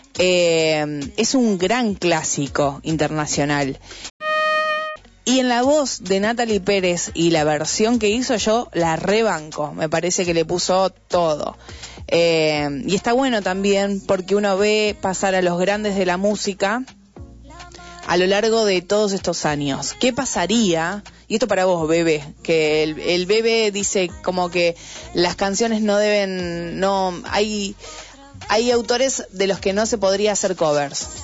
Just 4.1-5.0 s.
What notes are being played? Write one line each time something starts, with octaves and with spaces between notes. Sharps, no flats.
D#5